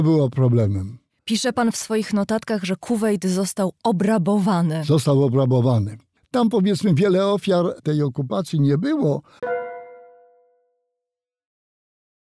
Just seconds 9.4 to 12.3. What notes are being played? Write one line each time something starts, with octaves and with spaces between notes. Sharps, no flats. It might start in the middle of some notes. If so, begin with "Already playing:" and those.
B4 F5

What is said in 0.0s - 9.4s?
było problemem. Pisze pan w swoich notatkach, że Kuwejt został obrabowany. Został obrabowany. Tam powiedzmy wiele ofiar tej okupacji nie było,